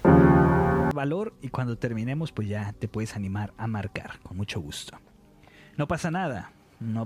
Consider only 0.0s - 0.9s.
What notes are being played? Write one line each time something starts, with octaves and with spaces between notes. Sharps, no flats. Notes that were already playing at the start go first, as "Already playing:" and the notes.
F1 D#2 C#3 F3